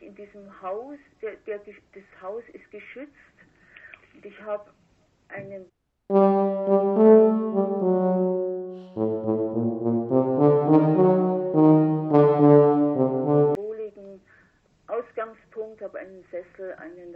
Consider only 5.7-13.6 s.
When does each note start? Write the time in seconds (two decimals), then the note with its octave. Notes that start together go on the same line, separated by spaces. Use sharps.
6.11 G3
6.68 G3
6.96 A3
7.53 G3
7.82 F#3
8.96 A2
9.25 A2
9.53 A#2
9.82 A#2
10.10 C3
10.39 D3
10.67 D#3
10.96 F#3
11.53 D#3
12.11 D3
12.40 D3
12.96 C3
13.25 D3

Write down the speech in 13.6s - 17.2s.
wohligen Ausgangspunkt, habe einen Sessel, einen